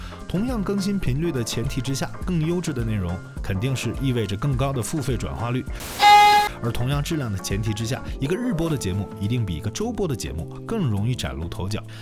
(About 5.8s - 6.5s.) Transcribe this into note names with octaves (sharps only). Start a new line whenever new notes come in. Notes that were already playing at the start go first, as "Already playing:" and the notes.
G#4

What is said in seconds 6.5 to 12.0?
而同样质量的前提之下，一个日播的节目一定比一个周播的节目更容易崭露头角，